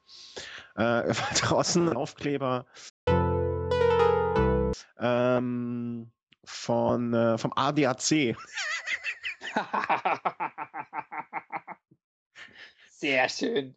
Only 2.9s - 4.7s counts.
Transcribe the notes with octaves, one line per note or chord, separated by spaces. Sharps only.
F2 C3 F3 A4 B4
B4
A#4
A4
G#4 A#4
C2 C3 E3 G3 A4 B4